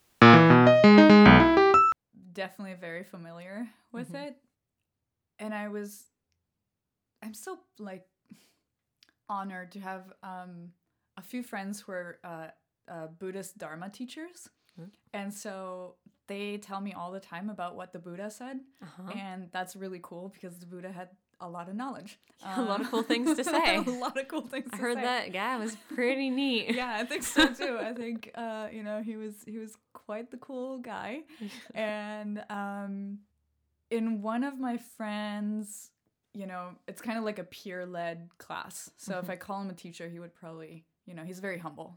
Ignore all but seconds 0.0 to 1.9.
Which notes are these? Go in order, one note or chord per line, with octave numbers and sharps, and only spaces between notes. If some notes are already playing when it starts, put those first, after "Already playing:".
A#2
E3
B2
D#5
G#3
D#4
G#3
B1
E4
G4
E6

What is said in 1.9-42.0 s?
definitely very familiar with mm-hmm. it. And I was I'm so like honored to have um, a few friends who are uh, uh, Buddhist Dharma teachers. Mm-hmm. And so they tell me all the time about what the Buddha said. Uh-huh. And that's really cool because the Buddha had a lot of knowledge. Uh, a lot of cool things to say. a lot of cool things I heard say. that. Yeah, it was pretty neat. yeah, I think so too. I think uh, you know, he was he was quite the cool guy. and um in one of my friends you know, it's kind of like a peer led class. So mm-hmm. if I call him a teacher, he would probably, you know, he's very humble.